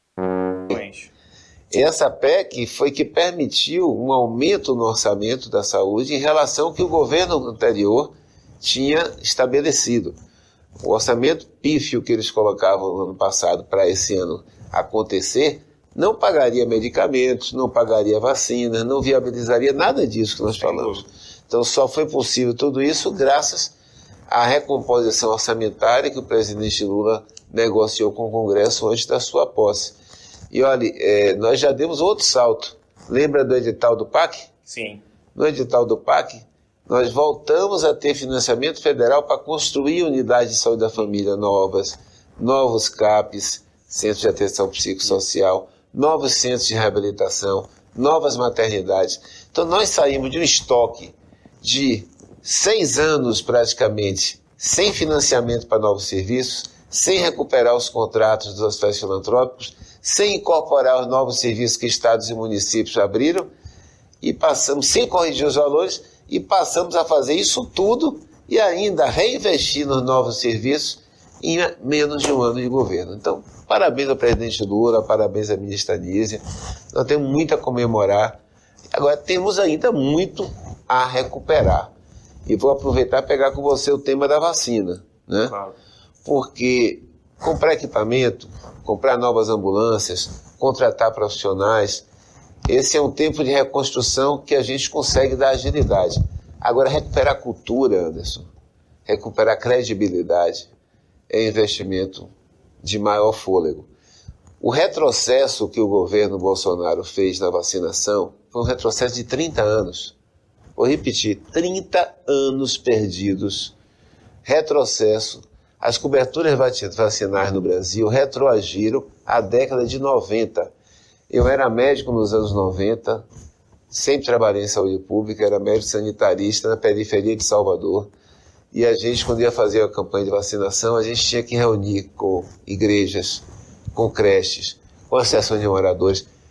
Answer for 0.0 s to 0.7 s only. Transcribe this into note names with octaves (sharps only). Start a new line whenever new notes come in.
F#2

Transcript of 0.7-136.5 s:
Exatamente. Essa PEC foi que permitiu um aumento no orçamento da saúde em relação ao que o governo anterior tinha estabelecido. O orçamento pífio que eles colocavam no ano passado para esse ano acontecer, não pagaria medicamentos, não pagaria vacinas, não viabilizaria nada disso que nós falamos. Então só foi possível tudo isso graças à recomposição orçamentária que o presidente Lula negociou com o Congresso antes da sua posse. E olha, é, nós já demos outro salto. Lembra do edital do PAC? Sim. No edital do PAC, nós voltamos a ter financiamento federal para construir unidades de saúde da família novas, novos CAPs, centros de atenção psicossocial, novos centros de reabilitação, novas maternidades. Então nós saímos de um estoque de seis anos praticamente sem financiamento para novos serviços, sem recuperar os contratos dos hospitais filantrópicos, sem incorporar os novos serviços que estados e municípios abriram e passamos sem corrigir os valores e passamos a fazer isso tudo e ainda reinvestir nos novos serviços em menos de um ano de governo. Então, parabéns ao presidente Lula, parabéns à ministra Nízia. Nós temos muito a comemorar. Agora, temos ainda muito a recuperar. E vou aproveitar e pegar com você o tema da vacina. Né? Claro. Porque comprar equipamento, comprar novas ambulâncias, contratar profissionais, esse é um tempo de reconstrução que a gente consegue dar agilidade. Agora, recuperar cultura, Anderson, recuperar credibilidade, é investimento de maior fôlego. O retrocesso que o governo Bolsonaro fez na vacinação foi um retrocesso de 30 anos. Vou repetir: 30 anos perdidos. Retrocesso. As coberturas vacinais no Brasil retroagiram à década de 90. Eu era médico nos anos 90, sempre trabalhei em saúde pública, era médico sanitarista na periferia de Salvador. E a gente, quando ia fazer a campanha de vacinação, a gente tinha que reunir com igrejas, com creches, com associações de moradores,